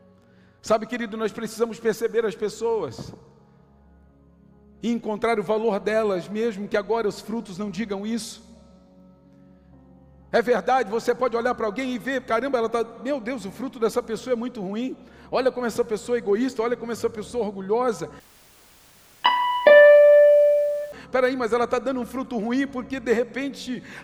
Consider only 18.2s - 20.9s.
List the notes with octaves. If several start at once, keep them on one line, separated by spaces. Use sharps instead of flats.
B5
D5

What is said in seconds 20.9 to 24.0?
Espera aí, mas ela está dando um fruto ruim porque de repente